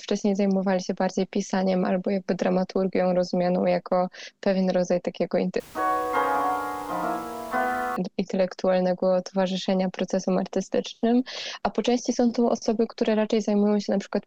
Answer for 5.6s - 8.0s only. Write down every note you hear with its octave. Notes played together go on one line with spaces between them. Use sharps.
D#4 F#4 B4 C#5
C#3 G#4 A#4 C5
D3
F3 D#4 B5
A#3 E4
A3 B3 F4 G4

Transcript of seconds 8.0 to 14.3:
intelektualnego towarzyszenia procesom artystycznym, a po części są to osoby, które raczej zajmują się na przykład